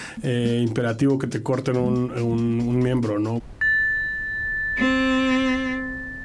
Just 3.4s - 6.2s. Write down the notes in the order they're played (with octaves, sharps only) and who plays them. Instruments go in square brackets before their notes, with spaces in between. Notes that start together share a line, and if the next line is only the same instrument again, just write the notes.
[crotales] A6
[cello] C4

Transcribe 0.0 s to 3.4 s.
eh, imperativo que te corten un, un, miembro, ¿no?